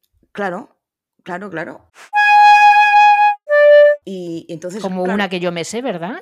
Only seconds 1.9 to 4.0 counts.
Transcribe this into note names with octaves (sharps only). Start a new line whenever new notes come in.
G#5
D5